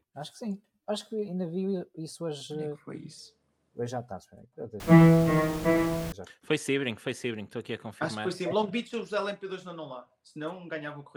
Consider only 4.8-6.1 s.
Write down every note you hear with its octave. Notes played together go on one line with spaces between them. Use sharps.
E3
D#3
E3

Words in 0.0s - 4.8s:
Acho que sim. Acho que ainda vi isso hoje. Onde é que foi isso? Hoje já está, espera aí.